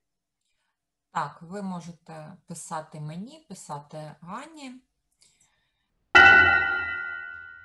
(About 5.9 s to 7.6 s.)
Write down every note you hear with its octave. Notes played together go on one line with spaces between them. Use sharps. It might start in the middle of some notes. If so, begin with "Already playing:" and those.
F6 F#6 A#6 B6 E7 F#7